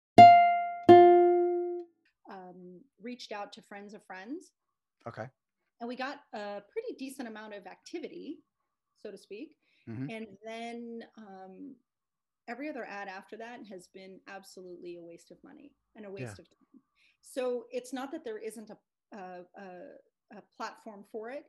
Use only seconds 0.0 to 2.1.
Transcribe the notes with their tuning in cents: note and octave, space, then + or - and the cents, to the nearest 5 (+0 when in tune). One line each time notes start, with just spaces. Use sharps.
F5 +0
F4 +10